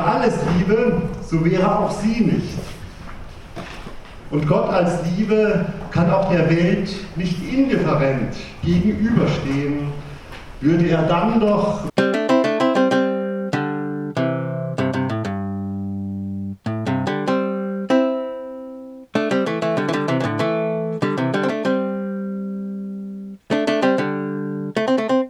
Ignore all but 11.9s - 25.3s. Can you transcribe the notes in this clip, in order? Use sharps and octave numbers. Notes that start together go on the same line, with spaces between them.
G3 C4
A3 D4
C4 E4
A3 D4
C4 E4
G3 C4
G3 C4
D3 G3
C3 E3
G2 C3
G2 C3
A2
G2
A2
G2 C3
D3 G3
G3 C4
C4 E4
A3 D4
G3 C4
E3 A3
E3 A3
D3 G3
E3
D3 G3
C3 E3
E3
A2 D3
E3 A3
D3 G3
C3 E3
D3 G3
C4
A3 D4
G3 C4
A3 D4
A3 D4
G3 C4
D3 G3
A3
C4
A3
C4